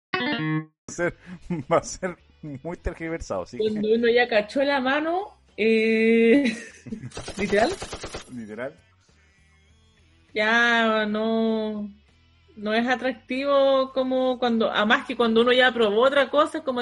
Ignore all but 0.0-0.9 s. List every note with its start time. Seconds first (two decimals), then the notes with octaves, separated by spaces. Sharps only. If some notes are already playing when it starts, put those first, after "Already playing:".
0.14 F#4
0.20 B3
0.26 D4
0.32 A#3
0.38 D#3